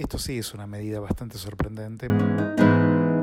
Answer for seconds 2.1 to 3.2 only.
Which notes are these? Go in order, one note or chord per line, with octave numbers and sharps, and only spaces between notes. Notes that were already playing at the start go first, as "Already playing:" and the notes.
Already playing: G#2 E3 G#3 B3
C#4
D#4
G#2 E3 G#3 B3 D#4